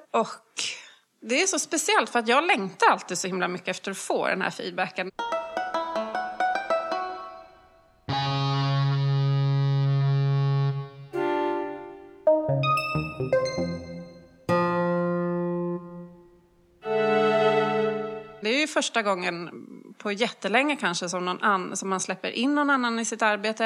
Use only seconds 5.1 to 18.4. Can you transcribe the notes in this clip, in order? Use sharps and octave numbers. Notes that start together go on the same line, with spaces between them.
A#4
E5
F#5
E4
A3
F#5
F#5
G5
E5
F#4
C#3 G#5
D4 F4 G4
D#4
C#3
D#6
E7
D#2
C3
C5
C7
F2
F3
D3 G#3 A4 E5 F#5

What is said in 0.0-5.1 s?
Och det är så speciellt för att jag längtar alltid så himla mycket efter att få den här feedbacken.